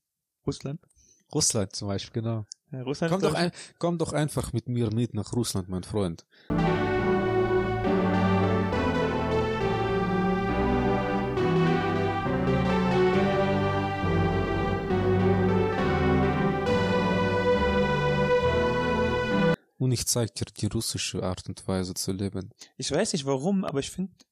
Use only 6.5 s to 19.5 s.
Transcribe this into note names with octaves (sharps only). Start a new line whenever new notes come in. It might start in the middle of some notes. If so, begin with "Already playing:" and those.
Already playing: G1 G2 E3 A3 D4
G4
F#4
A1 A2 G3
G2 F#3 A3 D4 G4
G4
A4
E2 B2 A3 C4 B4
B4
A4
A4
A1 A2 F#3 G4
B1 B2 G3 B3 D4
G2 E3 B3 F#4
F#4
G4
G4
D2 C3 F#3 C4
G4
G4
A4
F#4
G2 D3 G3 D4 G4
G1 F#2 E3 A3
G1 G2 F#3 B3 F#4
G4
A4
G4
E2 D3 G3 C4 F#4
G4
A1 G2 F#3 A3 D4 B4
D2 D3 G3
E2 B2 A3
E3 G3 D4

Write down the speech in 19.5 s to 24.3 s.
Und ich zeig dir die russische Art und Weise zu leben. ich, ich weiß nicht warum, aber ich finde